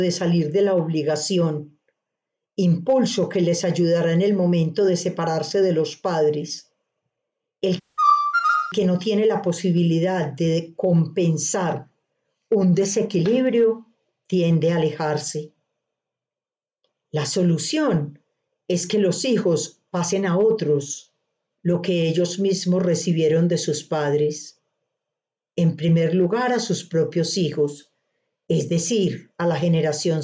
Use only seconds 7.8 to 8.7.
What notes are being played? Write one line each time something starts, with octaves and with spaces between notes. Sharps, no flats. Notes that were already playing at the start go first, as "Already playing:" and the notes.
D#6
D6
F6
D#6
F6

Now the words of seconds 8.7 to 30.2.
que no tiene la posibilidad de compensar un desequilibrio tiende a alejarse. La solución es que los hijos pasen a otros lo que ellos mismos recibieron de sus padres. En primer lugar a sus propios hijos, es decir, a la generación